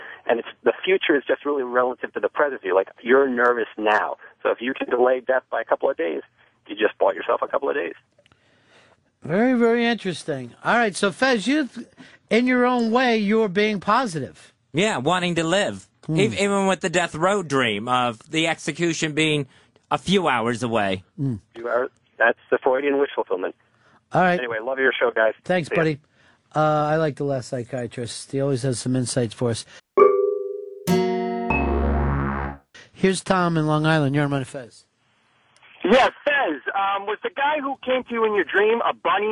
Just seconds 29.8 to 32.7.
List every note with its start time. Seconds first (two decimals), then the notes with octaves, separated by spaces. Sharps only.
29.97 G4 G#4 B4
30.87 F#3 A#3
31.50 C#2 A#5